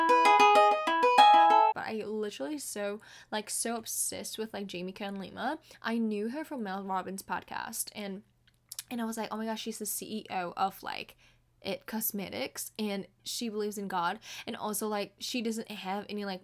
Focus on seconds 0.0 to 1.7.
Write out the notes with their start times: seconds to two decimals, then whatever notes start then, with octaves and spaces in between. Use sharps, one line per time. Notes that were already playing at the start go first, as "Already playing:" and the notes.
Already playing: E4
0.09 B4
0.25 G#4
0.40 G#4
0.55 D#5
0.71 D#5
0.87 E4
1.03 B4
1.18 D#5 E5 G#5
1.34 E4
1.50 A4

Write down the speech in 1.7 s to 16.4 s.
but I literally so like so obsessed with like Jamie Kern Lima. I knew her from Mel Robbins podcast and and I was like, oh my gosh, she's the CEO of like it cosmetics and she believes in god and also like she doesn't have any like